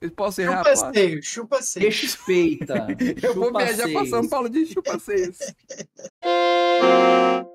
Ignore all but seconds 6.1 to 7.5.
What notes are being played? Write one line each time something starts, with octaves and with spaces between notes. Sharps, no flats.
F4 C5
F#3 A#3 C4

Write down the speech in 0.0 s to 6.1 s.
Eu posso errar, Chupa seio, chupa seio. Respeita. Eu vou Chupa viajar pra seis. São Paulo de chupa seis.